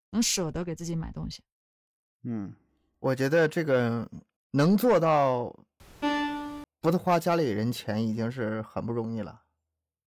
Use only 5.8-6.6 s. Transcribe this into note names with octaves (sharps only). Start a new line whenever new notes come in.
D4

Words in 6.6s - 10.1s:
不花家里人钱，已经是很不容易了。